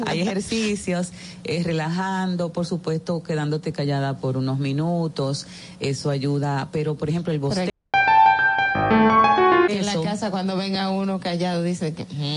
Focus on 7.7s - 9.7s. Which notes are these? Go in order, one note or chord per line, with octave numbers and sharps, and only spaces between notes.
G5
A5
G5
G6
G5
G#1
A3
C#6
G#5
F#4
F4